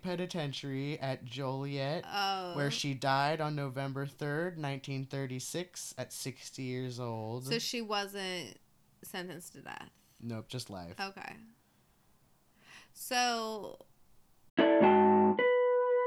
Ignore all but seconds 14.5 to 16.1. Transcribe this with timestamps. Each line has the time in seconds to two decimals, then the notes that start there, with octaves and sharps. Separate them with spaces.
14.59 E4 A4 D5
14.80 G#2 G#3 F#4 G5 A5
15.39 B4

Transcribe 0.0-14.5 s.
Penitentiary at Joliet, Oh. where she died on November 3rd, 1936, at 60 years old. So she wasn't sentenced to death. nope, just life. Okay. So.